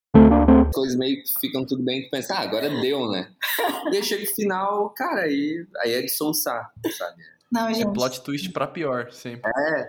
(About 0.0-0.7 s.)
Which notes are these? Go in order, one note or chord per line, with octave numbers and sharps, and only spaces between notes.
D2 D3 A3 C4
A#3 D4
A3 C4